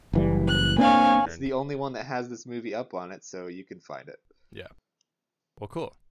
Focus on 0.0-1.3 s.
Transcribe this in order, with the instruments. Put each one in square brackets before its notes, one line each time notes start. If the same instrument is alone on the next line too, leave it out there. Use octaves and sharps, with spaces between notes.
[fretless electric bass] F#1 E3 G3
[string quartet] F#6
[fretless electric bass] A#3 C4 D4 [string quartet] C#5 F5 G#5